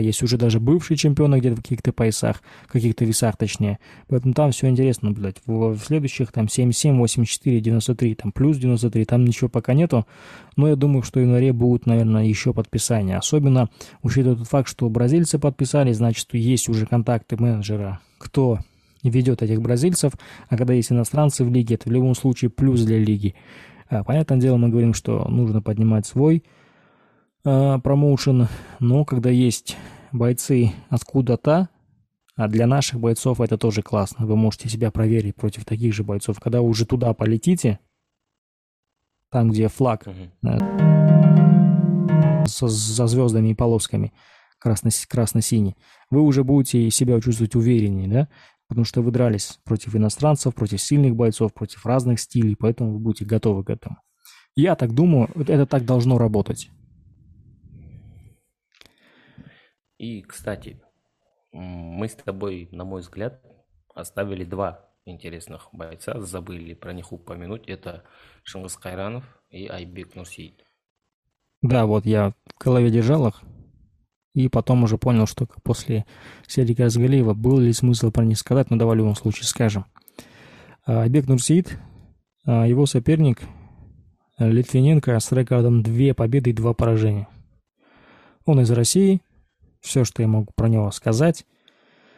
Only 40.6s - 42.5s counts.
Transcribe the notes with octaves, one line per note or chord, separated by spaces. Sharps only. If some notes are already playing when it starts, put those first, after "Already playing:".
Already playing: G3 A#3
D#3
F3
G3
F3
D#3
C#3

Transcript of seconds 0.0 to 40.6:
Есть уже даже бывшие чемпионы где-то в каких-то поясах, каких-то весах точнее. Поэтому там все интересно наблюдать. В, в следующих там 77, 84, 93, там плюс 93, там ничего пока нету. Но я думаю, что в январе будут, наверное, еще подписания. Особенно учитывая тот факт, что бразильцы подписали, значит, есть уже контакты менеджера, кто ведет этих бразильцев, а когда есть иностранцы в лиге, это в любом случае плюс для лиги. А, понятное дело, мы говорим, что нужно поднимать свой э, промоушен, но когда есть бойцы откуда-то, а для наших бойцов это тоже классно. Вы можете себя проверить против таких же бойцов. Когда уже туда полетите, там, где флаг uh-huh.